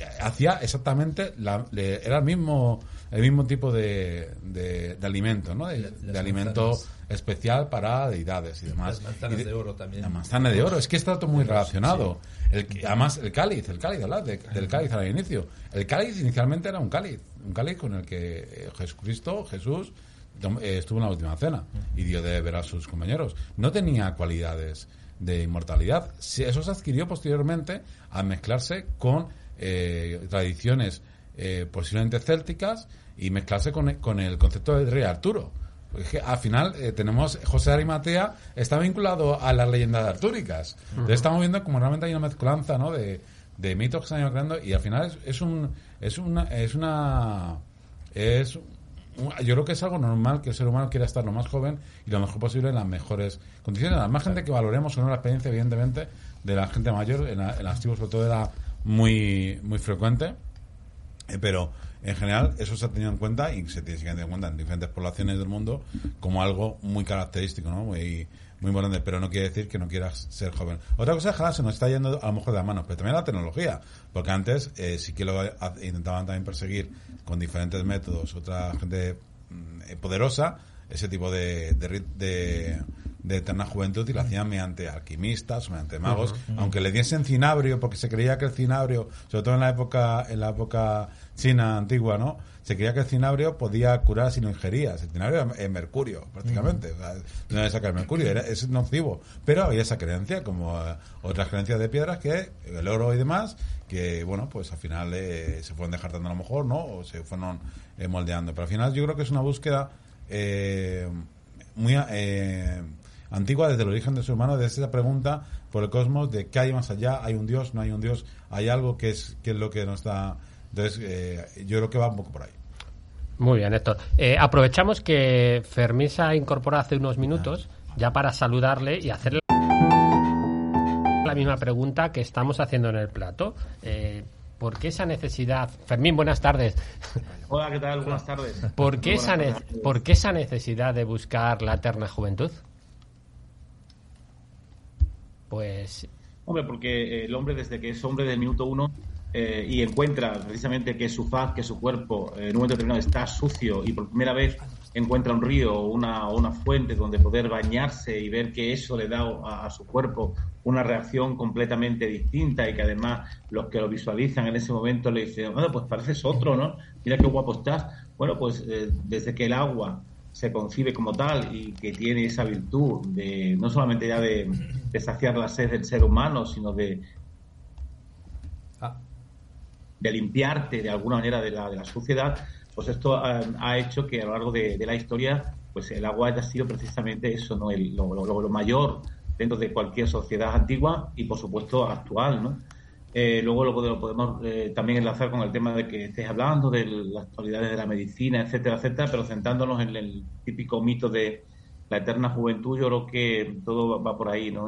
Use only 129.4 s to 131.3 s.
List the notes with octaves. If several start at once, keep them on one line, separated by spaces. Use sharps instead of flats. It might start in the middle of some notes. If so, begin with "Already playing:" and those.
E2 A5
G5
E3
A5
E2 A#5
E2
E2 A5
G5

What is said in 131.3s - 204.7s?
la misma pregunta que estamos haciendo en el plato. Eh, ¿Por qué esa necesidad? Fermín, buenas tardes. Hola, ¿qué tal? Buenas tardes. ¿Por qué, esa, ¿Por qué esa necesidad de buscar la eterna juventud? Pues. Hombre, porque el hombre, desde que es hombre del minuto uno eh, y encuentra precisamente que su faz, que su cuerpo, en un momento determinado está sucio y por primera vez encuentra un río o una, una, fuente donde poder bañarse y ver que eso le da a, su cuerpo una reacción completamente distinta y que además los que lo visualizan en ese momento le dicen, bueno, pues pareces otro, ¿no? Mira qué guapo estás. Bueno, pues eh, desde que el agua se concibe como tal y que tiene esa virtud de no solamente ya de, saciar la sed del ser humano, sino de. De limpiarte de alguna manera de la, de la suciedad, pues esto ha, hecho que a lo largo de, la historia, pues el agua haya sido precisamente eso, ¿no? El, lo, mayor dentro de cualquier sociedad antigua y, por supuesto, actual, ¿no? Eh, luego lo, podemos eh, también enlazar con el tema de que estés hablando de las actualidades de la medicina, etcétera, etcétera, pero centrándonos en el típico mito de la eterna juventud, yo creo que todo va por ahí, ¿no?